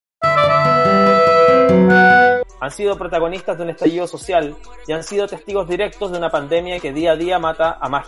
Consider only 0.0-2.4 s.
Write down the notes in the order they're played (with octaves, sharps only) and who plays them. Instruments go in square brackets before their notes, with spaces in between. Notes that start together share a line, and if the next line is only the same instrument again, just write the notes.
[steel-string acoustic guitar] D3 [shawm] E5
[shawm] D5
[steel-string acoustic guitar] D3
[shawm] E5
[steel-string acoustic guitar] B3
G3
B4
B4
C4
F#3
[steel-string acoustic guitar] B3 [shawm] F#5
[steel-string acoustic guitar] B3